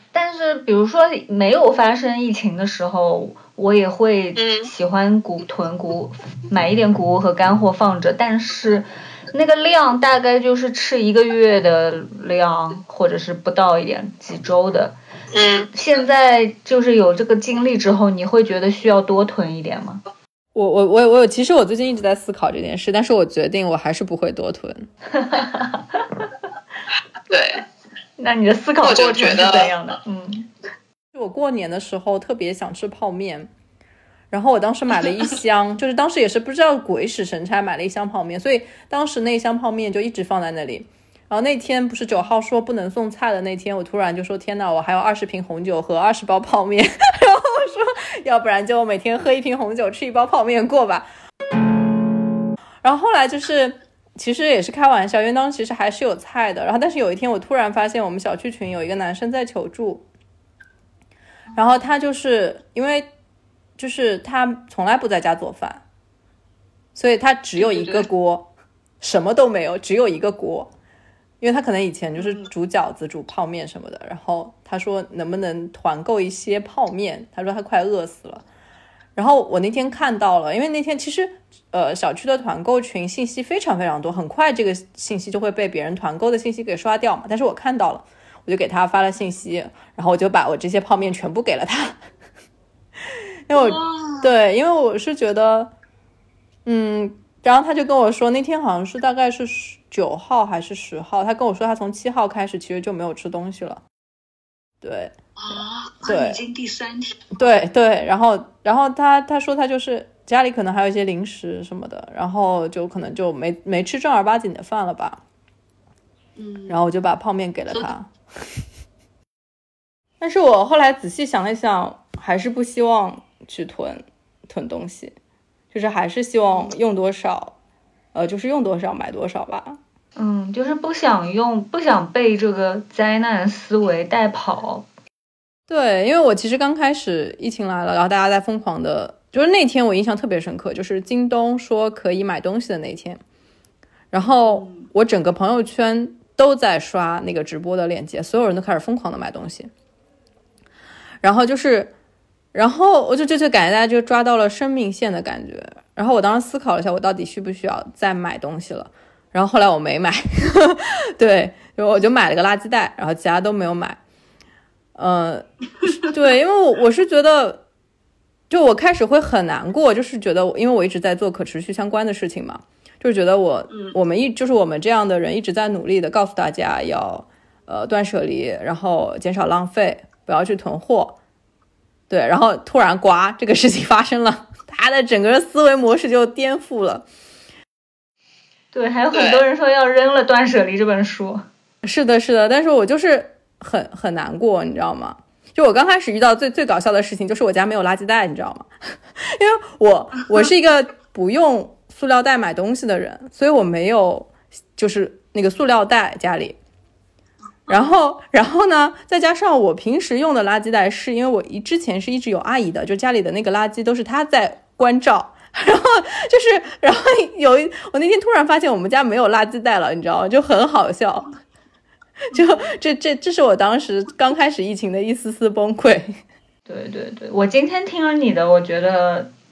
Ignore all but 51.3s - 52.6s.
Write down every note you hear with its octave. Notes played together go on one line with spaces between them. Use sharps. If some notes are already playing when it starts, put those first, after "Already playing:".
C#5
C#3 F3 A3 C5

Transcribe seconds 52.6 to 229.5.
然后后来就是其实也是开玩笑，因为当时其实还是有菜的。然后但是有一天我突然发现我们小区群有一个男生在求助，然后他就是因为就是他从来不在家做饭，所以他只有一个锅，什么都没有，只有一个锅。因为他可能以前就是煮饺子、煮泡面什么的，然后他说能不能团购一些泡面？他说他快饿死了。然后我那天看到了，因为那天其实呃小区的团购群信息非常非常多，很快这个信息就会被别人团购的信息给刷掉嘛。但是我看到了，我就给他发了信息，然后我就把我这些泡面全部给了他，因为我对，因为我是觉得，嗯。然后他就跟我说，那天好像是大概是九号还是十号，他跟我说他从七号开始其实就没有吃东西了。对啊，对，已经第三天。对对，然后然后他他说他就是家里可能还有一些零食什么的，然后就可能就没没吃正儿八经的饭了吧。嗯，然后我就把泡面给了他。但是我后来仔细想了想，还是不希望去囤囤东西。就是还是希望用多少，呃，就是用多少买多少吧。嗯，就是不想用，不想被这个灾难思维带跑。对，因为我其实刚开始疫情来了，然后大家在疯狂的，就是那天我印象特别深刻，就是京东说可以买东西的那天，然后我整个朋友圈都在刷那个直播的链接，所有人都开始疯狂的买东西，然后就是。然后我就就就感觉大家就抓到了生命线的感觉。然后我当时思考了一下，我到底需不需要再买东西了。然后后来我没买，对，我就买了个垃圾袋，然后其他都没有买。嗯，对，因为我我是觉得，就我开始会很难过，就是觉得，因为我一直在做可持续相关的事情嘛，就是觉得我我们一就是我们这样的人一直在努力的告诉大家要呃断舍离，然后减少浪费，不要去囤货。对，然后突然呱，这个事情发生了，他的整个思维模式就颠覆了。对，还有很多人说要扔了《断舍离》这本书。是的，是的，但是我就是很很难过，你知道吗？就我刚开始遇到最最搞笑的事情，就是我家没有垃圾袋，你知道吗？因为我我是一个不用塑料袋买东西的人，所以我没有就是那个塑料袋家里。然后，然后呢，再加上我平时用的垃圾袋，是因为我一之前是一直有阿姨的，就家里的那个垃圾都是她在关照。然后就是，然后有一我那天突然发现我们家没有垃圾袋了，你知道吗？就很好笑。就这这这是我当时刚开始疫情的一丝丝崩溃。对对对，我今天听了你的，我觉得